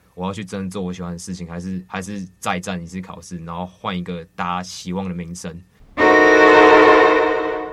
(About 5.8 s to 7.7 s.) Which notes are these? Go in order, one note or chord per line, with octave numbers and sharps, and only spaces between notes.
D#4 E4 F#4 A4 A#4 C5